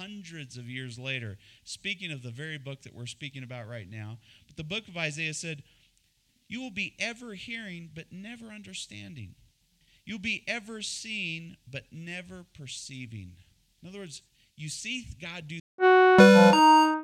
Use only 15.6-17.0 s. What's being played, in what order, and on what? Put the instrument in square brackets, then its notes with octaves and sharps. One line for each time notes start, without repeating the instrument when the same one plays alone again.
[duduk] F#4
[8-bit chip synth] G3 B4
[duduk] F3
[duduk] D#4 [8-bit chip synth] A#5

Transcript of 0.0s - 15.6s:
hundreds of years later, speaking of the very book that we're speaking about right now. But the book of Isaiah said, You will be ever hearing, but never understanding. You'll be ever seeing, but never perceiving. In other words, you see God do